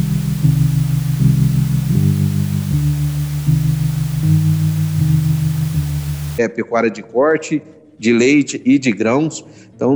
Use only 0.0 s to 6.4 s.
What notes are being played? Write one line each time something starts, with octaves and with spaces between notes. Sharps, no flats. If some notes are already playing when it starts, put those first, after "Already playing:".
Already playing: C2 C3 D#3 G3
C2 C3 D#3
C2 C3 D#3 G3
F3
G2 D3 G3
D2 D3
C2 C3 D#3
G2 D#3
F2 C3 D#3
D#2 D3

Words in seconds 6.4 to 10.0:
é pecuária de corte, de leite e de grãos. Então,